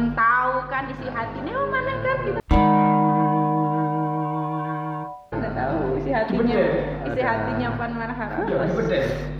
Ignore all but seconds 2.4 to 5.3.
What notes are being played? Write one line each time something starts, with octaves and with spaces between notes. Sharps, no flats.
D#3 G#3 B3 D5 F#5 B5